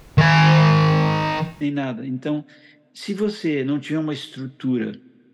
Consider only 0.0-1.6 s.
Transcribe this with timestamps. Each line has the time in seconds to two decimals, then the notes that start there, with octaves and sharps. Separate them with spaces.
0.18 D#3 G#5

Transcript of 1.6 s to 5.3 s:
nem nada. Então, se você não tiver uma estrutura